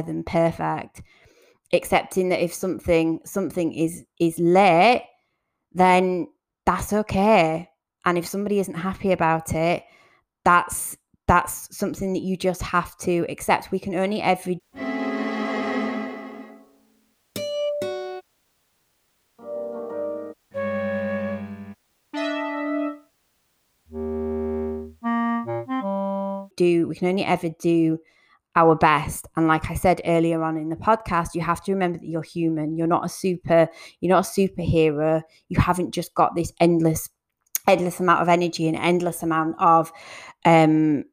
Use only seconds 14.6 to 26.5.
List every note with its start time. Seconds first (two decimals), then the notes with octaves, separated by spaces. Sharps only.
14.77 A3 C4 C#4 F#4 G#4 E5
17.36 D5
17.82 F#4
19.39 G2 A#3
19.55 C3
19.72 D#3 A3 A#3
19.89 G#2 A#4 D5
20.54 G2 G3 G#3 C#5
22.13 D4 D#5 E5
23.88 D#2
25.04 A#3
25.46 A#2
25.68 C4
25.82 G3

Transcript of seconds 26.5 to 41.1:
do we can only ever do our best. And like I said earlier on in the podcast, you have to remember that you're human. You're not a super, you're not a superhero. You haven't just got this endless endless amount of energy and endless amount of um,